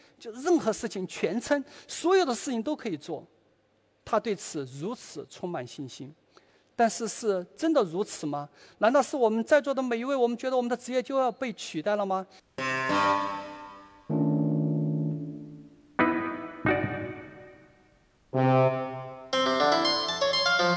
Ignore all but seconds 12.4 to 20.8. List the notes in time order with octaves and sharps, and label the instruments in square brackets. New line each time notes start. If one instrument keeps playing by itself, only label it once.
[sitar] C3
G2
[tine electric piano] D#3 A3 C#4 D4 F4
[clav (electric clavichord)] B3 D#4 E4 B4
D#4 F#4 D5
[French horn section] C3
[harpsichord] C4
C3
D3
E4
C6
A5
C#5
C6
F5
F3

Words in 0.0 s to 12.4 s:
就任何事情全称，所有的事情都可以做。他对此如此充满信心，但是是真的如此吗？难道是我们在座的每一位，我们觉得我们的职业就要被取代了吗？